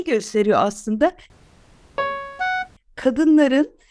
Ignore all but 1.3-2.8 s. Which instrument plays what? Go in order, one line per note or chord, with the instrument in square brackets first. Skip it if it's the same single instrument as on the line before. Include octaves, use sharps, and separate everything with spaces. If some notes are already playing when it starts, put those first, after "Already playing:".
[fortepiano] C#5
[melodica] F#5